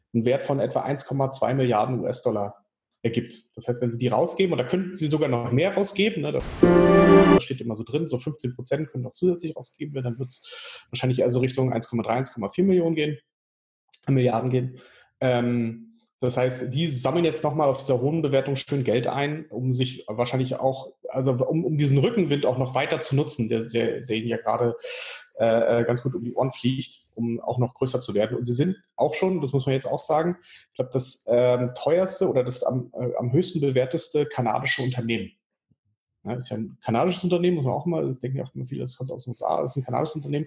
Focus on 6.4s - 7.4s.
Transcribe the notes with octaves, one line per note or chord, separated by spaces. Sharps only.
E3 F3 G3 D4 G4 D5